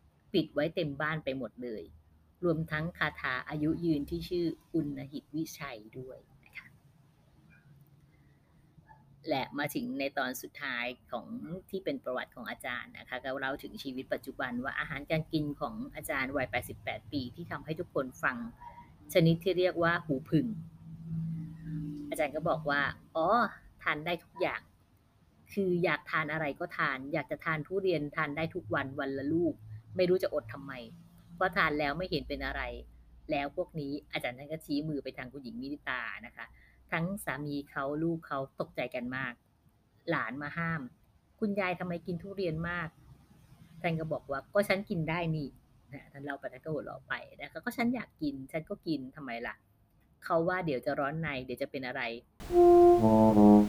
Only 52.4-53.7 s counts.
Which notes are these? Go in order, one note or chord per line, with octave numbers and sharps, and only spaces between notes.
F4
A2
G#2